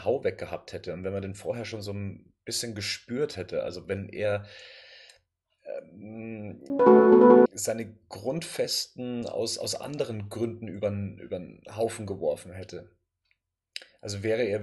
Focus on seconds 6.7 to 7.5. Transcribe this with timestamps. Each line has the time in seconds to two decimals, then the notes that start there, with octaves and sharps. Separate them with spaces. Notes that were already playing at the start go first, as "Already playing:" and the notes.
Already playing: C#4
6.79 B4
6.86 A3 F#4 A4
7.12 B3 A4
7.21 B4
7.30 F#4 A4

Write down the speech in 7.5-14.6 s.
seine Grundfesten aus, aus anderen Gründen über den Haufen geworfen hätte. Also wäre er